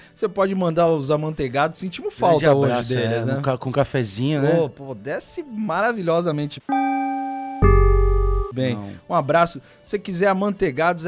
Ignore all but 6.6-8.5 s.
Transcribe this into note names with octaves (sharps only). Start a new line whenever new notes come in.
C#4 G5
F#1 G4 G#4